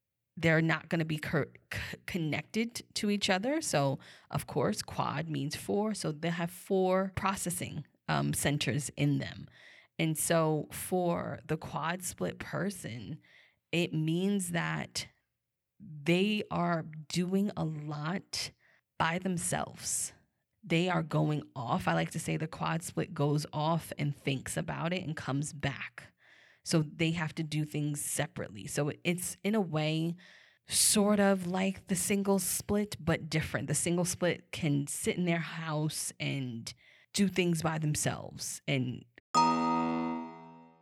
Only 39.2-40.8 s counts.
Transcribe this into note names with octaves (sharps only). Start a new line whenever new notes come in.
E2 A#5 D#6